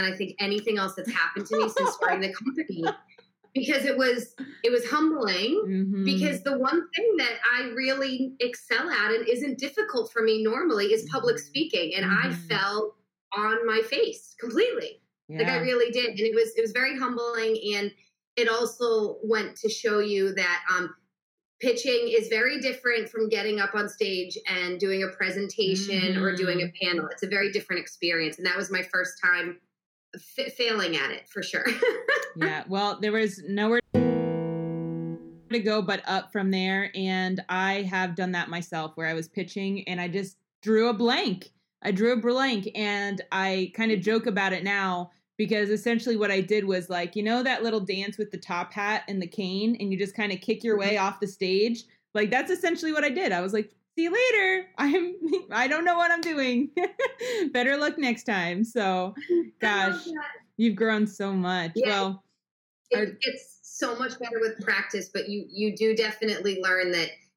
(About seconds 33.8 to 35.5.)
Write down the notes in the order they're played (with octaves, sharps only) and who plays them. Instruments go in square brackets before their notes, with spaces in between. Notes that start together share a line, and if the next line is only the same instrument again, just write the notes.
[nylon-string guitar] E3 A3 B3 A#4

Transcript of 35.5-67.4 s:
to go but up from there. And I have done that myself where I was pitching and I just drew a blank. I drew a blank and I kind of joke about it now because essentially what I did was like, you know, that little dance with the top hat and the cane and you just kind of kick your way mm-hmm. off the stage. Like that's essentially what I did. I was like, see you later. I'm I don't know what I'm doing. Better luck next time. So gosh. You've grown so much. Yeah, well, it, it's so much better with practice, but you you do definitely learn that